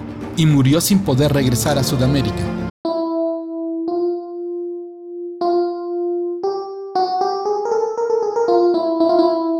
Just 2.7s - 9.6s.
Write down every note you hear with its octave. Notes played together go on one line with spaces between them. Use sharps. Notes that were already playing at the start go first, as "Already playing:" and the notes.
E4
F4
F4
G4
F#4
G4
G#4
A#4
A4
A#4
A4
G#4
A#4
F4
E4
E4
F4
E4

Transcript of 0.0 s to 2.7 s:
y murió sin poder regresar a Sudamérica,